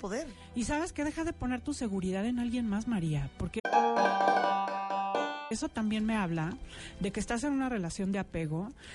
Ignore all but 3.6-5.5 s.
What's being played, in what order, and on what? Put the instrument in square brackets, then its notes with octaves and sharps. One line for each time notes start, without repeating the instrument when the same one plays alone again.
[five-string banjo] G5
A#3 G#5
G3 G#5
G5
G3
G5
F#5
G3
G3
G3
D4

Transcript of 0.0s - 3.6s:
poder. Y sabes que deja de poner tu seguridad en alguien más, María, porque